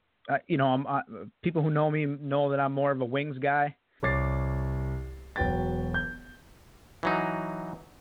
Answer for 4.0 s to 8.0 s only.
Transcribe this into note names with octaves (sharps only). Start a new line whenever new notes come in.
C2 C#5 D6 A6 C7
E1 F#3 B4 G5 A6
G6
E3 F#3 D#4